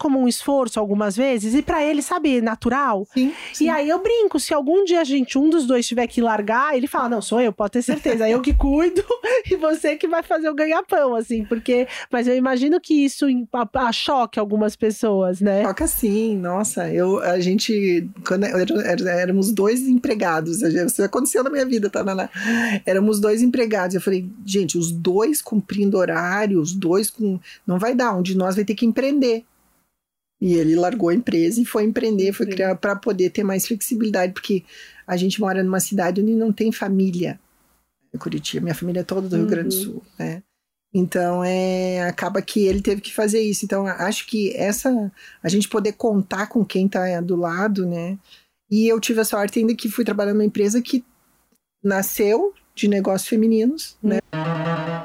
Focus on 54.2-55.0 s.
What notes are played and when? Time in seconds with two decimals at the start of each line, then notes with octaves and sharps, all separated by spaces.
54.33 D#3
54.44 E3
54.55 D#3
54.65 E3
54.76 D#3
54.87 E3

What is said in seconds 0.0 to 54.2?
como um esforço algumas vezes e para ele, sabe, natural. Sim, sim. E aí eu brinco, se algum dia a gente um dos dois tiver que largar, ele fala: "Não, sou eu, pode ter certeza, eu que cuido e você que vai fazer o ganha-pão", assim, porque mas eu imagino que isso a, a choque algumas pessoas, né? Choca sim, nossa, eu a gente quando éramos dois empregados, isso aconteceu na minha vida, tá, Naná? Éramos dois empregados. Eu falei: "Gente, os dois cumprindo horário, os dois com não vai dar, um de nós vai ter que empreender empreender. E ele largou a empresa e foi empreender, foi criar para poder ter mais flexibilidade, porque a gente mora numa cidade onde não tem família. Curitiba, minha família é toda do Rio Grande do uhum. Sul, né? Então é acaba que ele teve que fazer isso. Então acho que essa a gente poder contar com quem está do lado, né? E eu tive a sorte ainda que fui trabalhar numa empresa que nasceu de negócios femininos, né?